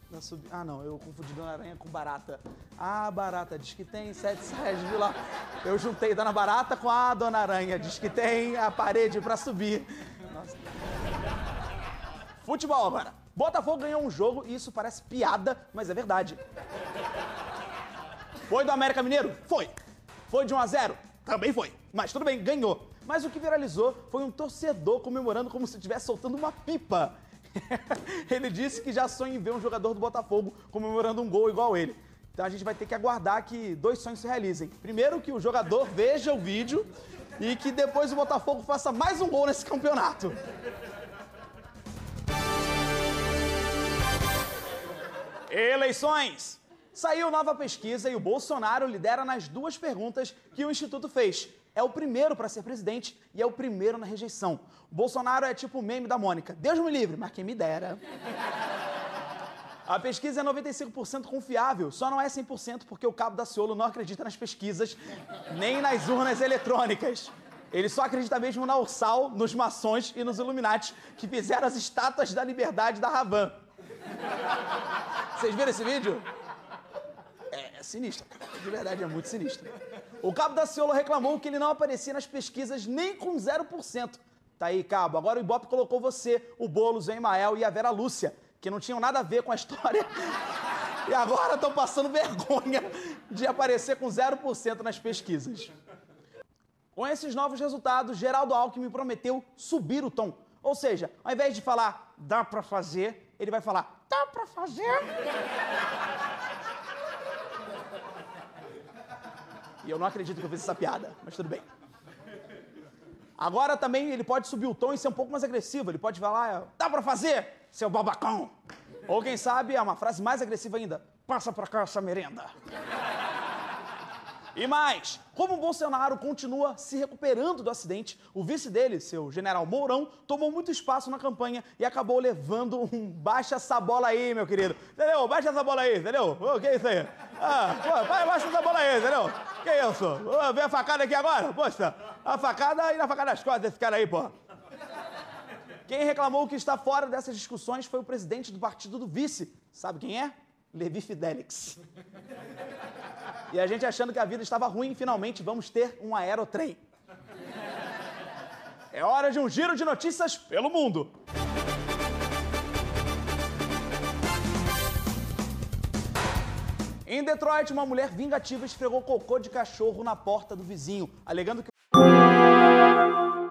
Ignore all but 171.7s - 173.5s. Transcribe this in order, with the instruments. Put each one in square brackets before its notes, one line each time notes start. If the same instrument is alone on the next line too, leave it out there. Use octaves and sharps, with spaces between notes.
[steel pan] F3 C4 [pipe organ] B3 G4 G#4 [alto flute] F4 [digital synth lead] D6